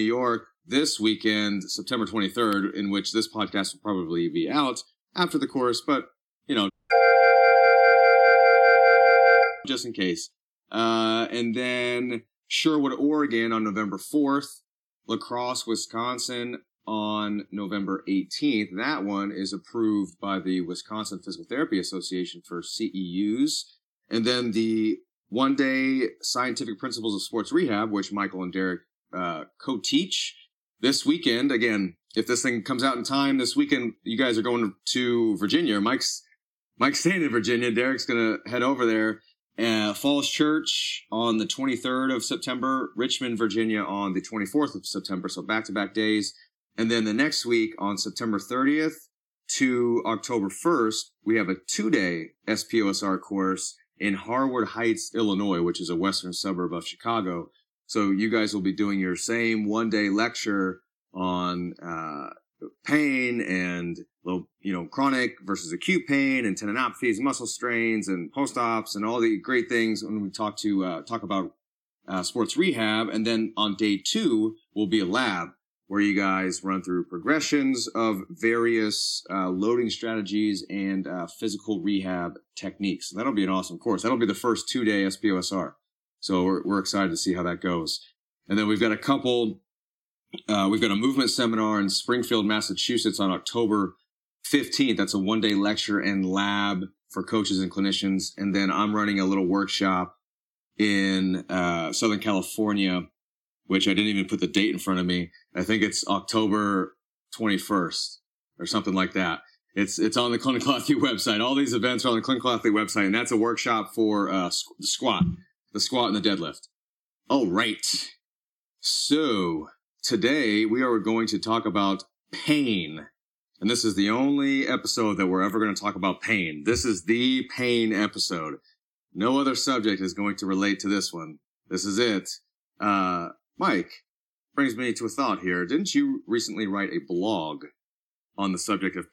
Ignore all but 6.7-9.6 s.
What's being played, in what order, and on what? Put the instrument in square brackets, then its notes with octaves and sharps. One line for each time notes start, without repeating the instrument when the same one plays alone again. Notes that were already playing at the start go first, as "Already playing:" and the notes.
[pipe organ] A#4 C5 F5 G5 G6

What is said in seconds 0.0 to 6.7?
York this weekend, September 23rd, in which this podcast will probably be out after the course, but you know,